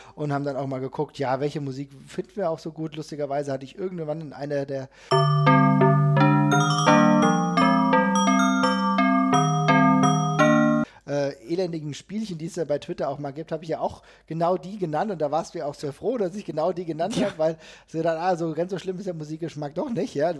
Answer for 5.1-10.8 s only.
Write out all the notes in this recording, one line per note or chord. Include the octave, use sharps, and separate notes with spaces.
D3 D6
G3 C4
D3
G#3 D4
D#3 F6
D#6
D6
D#6
G3 A#3 D4
F3 D#6
G#3 C4 D6
G3
D#6
C4
F6
G3 D6
C4
D#3 D#6
G3 C4
D#3 D#6
A#3 D4 F6